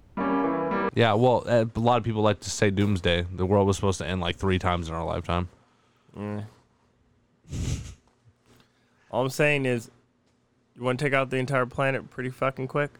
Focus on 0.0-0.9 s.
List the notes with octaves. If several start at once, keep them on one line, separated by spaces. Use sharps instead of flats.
G3 A#3 C#4
E3
G3 A#3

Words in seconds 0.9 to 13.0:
Yeah, well, uh, a lot of people like to say doomsday. The world was supposed to end like three times in our lifetime. All I'm saying is, you want to take out the entire planet pretty fucking quick.